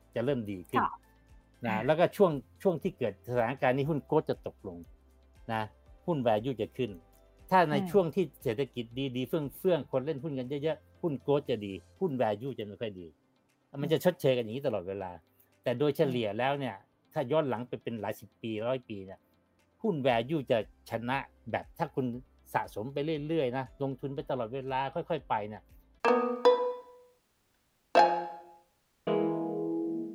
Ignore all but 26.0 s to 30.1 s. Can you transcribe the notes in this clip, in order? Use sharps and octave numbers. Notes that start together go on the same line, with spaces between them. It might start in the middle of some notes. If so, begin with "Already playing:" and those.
A#3 B3
B4
F3 E5 G#5
E3 G#3 A#3